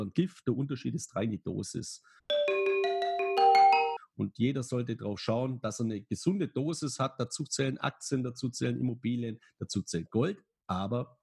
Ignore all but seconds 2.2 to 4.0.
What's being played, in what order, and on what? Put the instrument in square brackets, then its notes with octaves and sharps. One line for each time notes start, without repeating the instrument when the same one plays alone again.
[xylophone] D5
G4
G4
F5
F5
G4
A#4 G5
G5
A#4 A#5